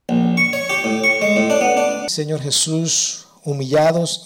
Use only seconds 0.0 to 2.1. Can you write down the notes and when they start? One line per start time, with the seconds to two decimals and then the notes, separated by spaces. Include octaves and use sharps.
0.09 A#1
0.37 C#6
0.53 C#5
0.69 G4
0.84 A2
1.04 C#6
1.21 G#3
1.36 A2
1.50 D4
1.61 B3
1.77 D4